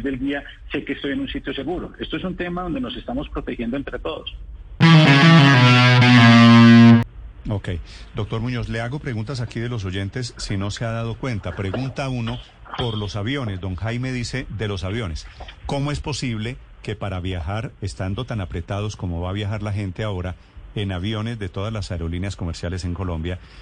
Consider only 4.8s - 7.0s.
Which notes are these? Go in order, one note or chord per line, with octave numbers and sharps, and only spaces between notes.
E3
D#3
C#3
E3
C#3
B2
B2
A#2